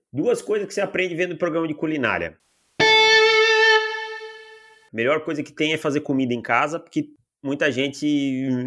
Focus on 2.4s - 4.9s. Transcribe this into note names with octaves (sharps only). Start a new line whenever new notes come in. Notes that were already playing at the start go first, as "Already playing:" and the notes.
A4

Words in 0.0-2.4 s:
Duas coisas que você aprende vendo o programa de culinária.